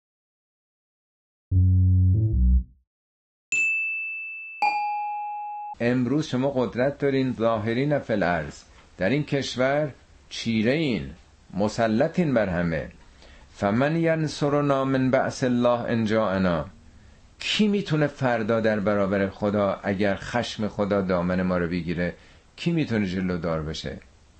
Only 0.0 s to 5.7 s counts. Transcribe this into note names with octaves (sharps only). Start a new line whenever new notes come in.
F#2
A2
B1
E7
G#5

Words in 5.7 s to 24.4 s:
امروز شما قدرت دارین. ظاهرین فی الارض. در این کشور چیره این مسلطین بر همه. فمن ینصرنا من بعث الله انجاءنا. کی می‌تونه فردا در برابر خدا اگر خشم خدا دامن ما رو بگیره کی می‌تونه جلو دار بشه؟